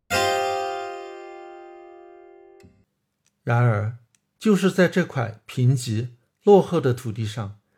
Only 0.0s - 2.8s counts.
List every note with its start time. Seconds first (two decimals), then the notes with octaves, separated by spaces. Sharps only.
0.11 F4 G4 C5 D#5 F5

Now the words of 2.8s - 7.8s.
然而，就是在这块贫瘠落后的土地上，